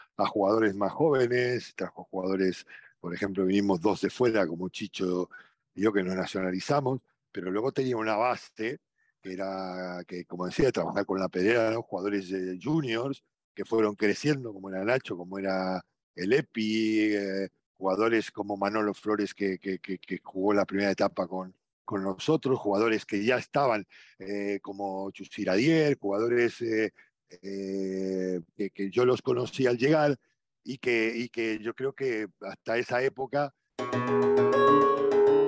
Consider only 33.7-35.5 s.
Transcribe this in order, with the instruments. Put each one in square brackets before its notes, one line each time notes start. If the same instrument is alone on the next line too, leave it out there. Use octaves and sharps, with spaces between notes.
[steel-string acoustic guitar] B2
B2
E2
E2
B2
E2 C#5
D3
D3
E2
E2
D3